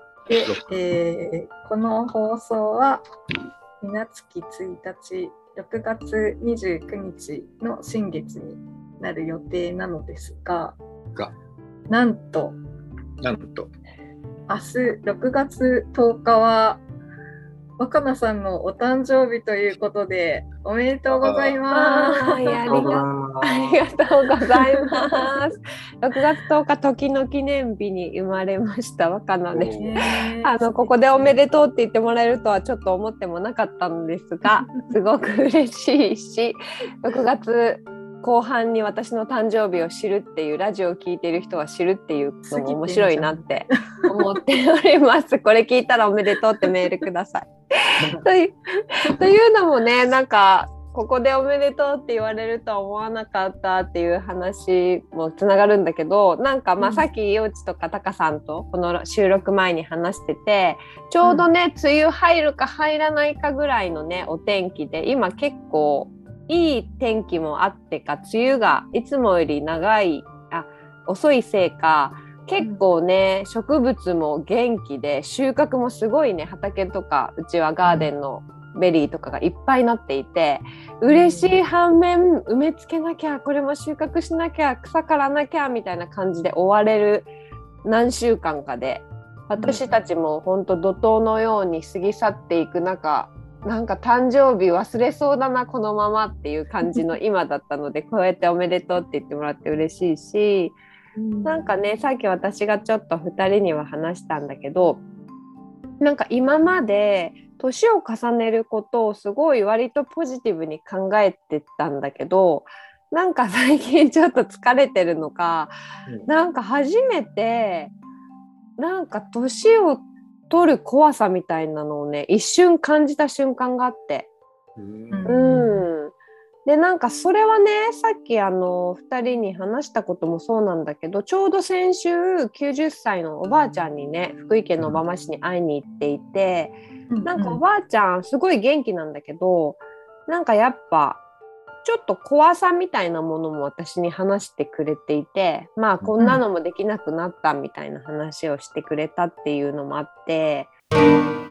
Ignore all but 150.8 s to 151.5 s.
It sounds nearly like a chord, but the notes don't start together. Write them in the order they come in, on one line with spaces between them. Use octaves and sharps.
D#3 D4 B3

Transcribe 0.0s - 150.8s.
で、えーこの放送は 2月1日6月29日の新月に なる予定なのですががなんとなんと、明日 6月10日は 若菜さんのお誕生日ということでおめでとうございます。あありがありがとうございます。6月10日時の記念日に生まれました若菜です。ねあのここでおめでとうって言ってもらえるとはちょっと思ってもなかったんですが、すごく嬉しいし、6月 後半に私の誕生日を知るっていうラジオを聞いている人は知るっていうのも面白いなって思っております。これ聞いたらおめでとうってメールください。というというのもね、なんかここでおめでとうって言われるとは思わなかったっていう話もつながるんだけどなんかまあうんさっき幼稚とかタカさんとこの収録前に話しててちょうどね、梅雨入るか入らないかぐらいのねお天気で今結構いい天気もあってか梅雨がいつもより長いあ遅いせいか結構ね、植物も元気で収穫もすごいね畑とかうちはガーデンのベリーとかがいっぱいなっていて嬉しい反面植え付けなきゃこれも収穫しなきゃ草刈らなきゃみたいな感じで追われる何週間かで私たちも本当怒涛のように過ぎ去っていく中なんか誕生日忘れそうだなこのままっていう感じの今だったので こうやっておめでとうって言ってもらって嬉しいし なんかねさっき私がちょっと2人には話したんだけど なんか今まで年を重ねることをすごい割とポジティブに考えてたんだけどなんか最近ちょっと疲れてるのかなんか初めてなんか年を取る怖さみたいなのをね一瞬感じた瞬間があって。うん。うん、でなんかそれはねさっきあの2人に話したこともそうなんだけどちょうど先週90歳のおばあちゃんにね福井県の小浜市に会いに行っていて なんかおばあちゃんすごい元気なんだけどなんかやっぱちょっと怖さみたいなものも私に話してくれていてまあこんなのもできなくなったみたいな話をしてくれたっていうのもあって。